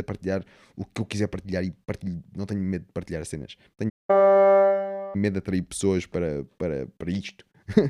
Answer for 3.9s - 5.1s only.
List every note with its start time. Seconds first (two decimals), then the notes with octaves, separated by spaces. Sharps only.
4.10 G3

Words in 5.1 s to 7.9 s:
medo de atrair pessoas para, para, para isto.